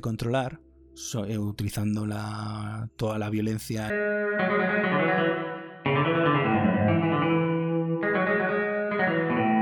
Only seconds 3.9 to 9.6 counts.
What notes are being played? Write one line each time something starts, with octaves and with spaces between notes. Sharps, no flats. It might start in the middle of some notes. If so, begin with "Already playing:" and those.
Already playing: G#3
F#3
G#3
F#3
G#3
F#3
D3
E3
F#3
E3
C#3
D3
E3
E3
D3
C#3
A2
G#2
F#2
G#2
E3
E3
D3
E3
G#3
F#3
G#3
F#3
G#3
G#3
F#3
E3
B2
A2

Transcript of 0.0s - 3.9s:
controlar, eh, utilizando toda la violencia